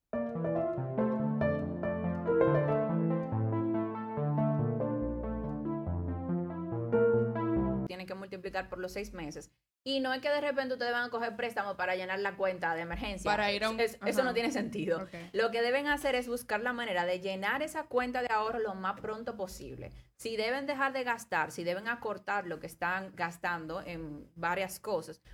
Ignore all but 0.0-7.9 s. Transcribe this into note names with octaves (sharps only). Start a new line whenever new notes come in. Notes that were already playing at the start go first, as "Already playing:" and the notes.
A#3 D5
E3
D5
F4 E5
C3
A3 C5
D3
F2 D5
F2
A3 D5
F3
E4 A#4
C5
D3
D5
A3 E5
E3
C4
A2
E4
A3
A4
D3
A3 E5
A#2
D4 C5
A#1
A3
D3
E4
F2
C4
F3
E4
A#2
A3 A#4
A#2
E4
C2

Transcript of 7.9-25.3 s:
tienen que multiplicar por los seis meses. Y no es que de repente ustedes van a coger préstamo para llenar la cuenta de emergencia. Para ir a un- Es- eso no tiene sentido. Lo que deben hacer es buscar la manera de llenar esa cuenta de ahorro lo más pronto posible. Si deben dejar de gastar, si deben acortar lo que están gastando en varias cosas,